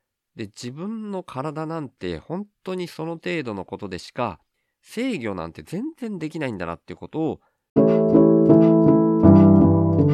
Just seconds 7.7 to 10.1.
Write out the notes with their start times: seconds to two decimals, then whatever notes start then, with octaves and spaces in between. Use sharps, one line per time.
7.76 E3 A3 E4 G4 C#5
8.13 E3 A3 E4 G4 C#5
8.49 E3 A3 E4
8.86 E3 A3 E4
9.23 G2 E3 G3
9.60 G2 E3 G3
9.98 D3